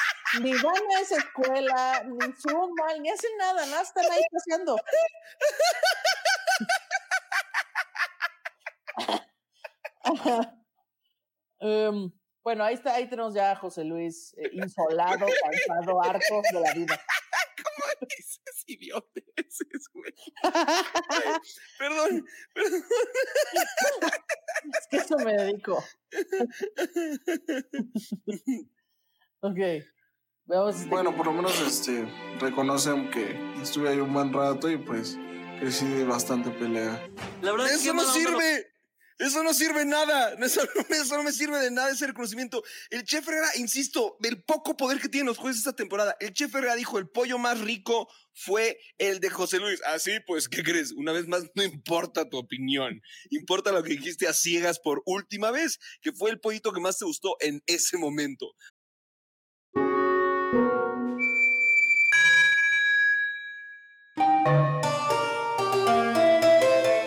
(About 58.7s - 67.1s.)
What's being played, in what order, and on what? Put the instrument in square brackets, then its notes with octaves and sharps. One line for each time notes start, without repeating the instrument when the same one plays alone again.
[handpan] C#4 G#4 [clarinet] F#4
[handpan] B3 A#4
[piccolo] D7
[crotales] G#6
[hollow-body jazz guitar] D#4 G5
[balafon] D3 [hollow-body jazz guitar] D5 D#5
[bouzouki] D4
A#4
G4
G4
A#3
E4
E4
C5
A3